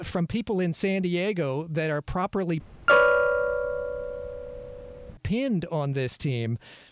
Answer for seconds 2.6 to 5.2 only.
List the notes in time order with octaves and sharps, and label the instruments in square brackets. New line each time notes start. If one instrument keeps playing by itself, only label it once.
[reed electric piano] B4 C#5 D5 F6